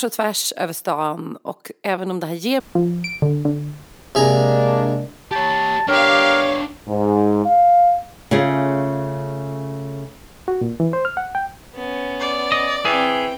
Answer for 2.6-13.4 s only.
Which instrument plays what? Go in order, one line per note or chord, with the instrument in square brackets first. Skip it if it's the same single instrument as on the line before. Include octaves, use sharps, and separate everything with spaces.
[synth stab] F3
D7
D3
D3
[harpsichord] C3 G#4 A#5 [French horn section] G#3 A#3 D4
[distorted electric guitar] G4 C#5 [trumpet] A5
[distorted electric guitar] B3 D4 [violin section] G4 F5 [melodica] A#4 [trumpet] C#5
[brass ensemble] G#2
F5
[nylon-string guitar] C#3 A3 C#4 F4 G#4
[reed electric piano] F#4
A#2
E3
C5
F6
F#5
G5
[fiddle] B3 C#4
[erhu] D5
[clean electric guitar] D#5
[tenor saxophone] E3 [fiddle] C4 G5 [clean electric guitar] G#4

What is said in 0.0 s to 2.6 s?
och tvärs över stan och även om det här ger